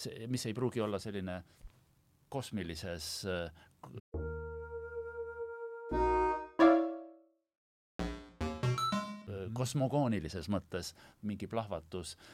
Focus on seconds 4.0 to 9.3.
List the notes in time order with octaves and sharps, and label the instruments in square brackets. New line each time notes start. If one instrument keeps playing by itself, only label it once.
[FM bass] D#2 [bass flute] A#4
[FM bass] A#1 [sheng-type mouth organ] D#4 [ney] F#4
[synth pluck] E4 C#5 D5 E5 F5
[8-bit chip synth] A#1
D#2
B2
E6
G#3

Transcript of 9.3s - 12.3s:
Kosmogoonilises mõttes mingi plahvatus,